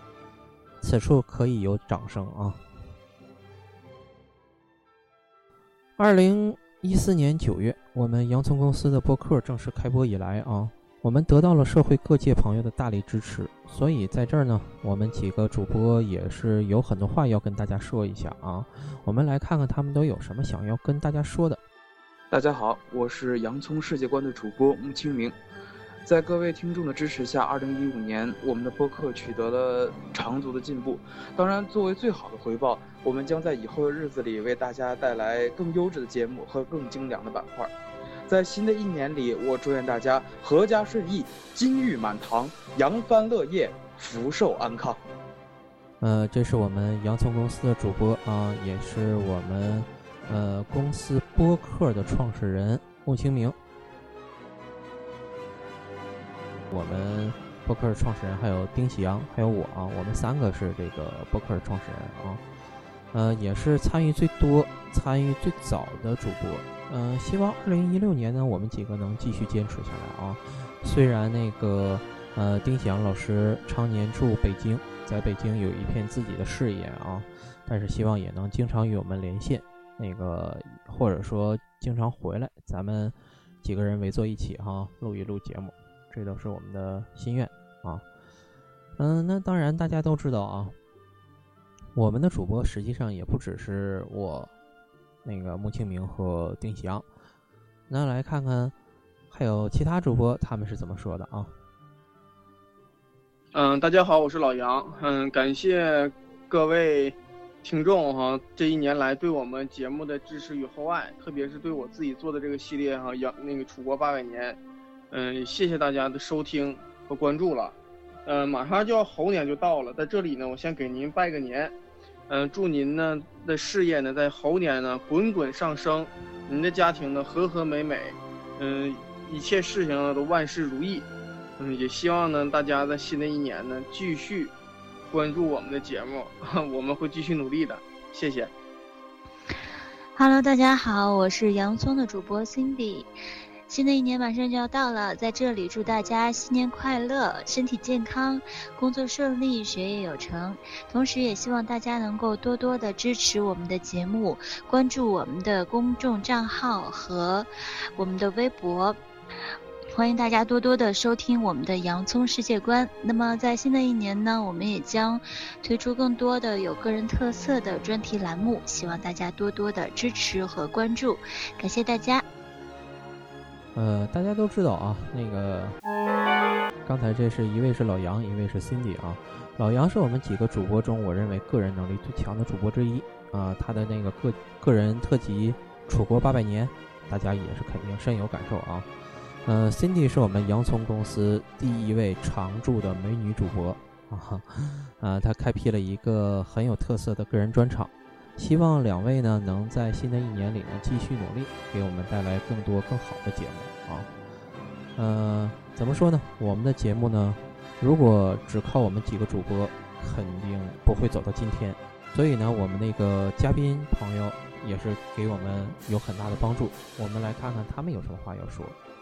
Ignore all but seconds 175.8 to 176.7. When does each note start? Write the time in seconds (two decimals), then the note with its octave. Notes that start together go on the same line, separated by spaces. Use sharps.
175.85 G#3 G#5 A5
176.06 C4 C#4 B4
176.25 F#4 D5 F#5
176.41 G#4 A#4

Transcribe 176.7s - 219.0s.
刚才这是一位是老杨，一位是 Cindy 啊。老杨是我们几个主播中，我认为个人能力最强的主播之一啊。他的那个个个人特辑《楚国八百年》，大家也是肯定深有感受啊。呃，Cindy 是我们洋葱公司第一位常驻的美女主播 啊，啊， 她开辟了一个很有特色的个人专场。希望两位呢，能在新的一年里呢继续努力，给我们带来更多更好的节目啊。呃，怎么说呢？我们的节目呢，如果只靠我们几个主播，肯定不会走到今天。所以呢，我们那个嘉宾朋友也是给我们有很大的帮助。我们来看看他们有什么话要说。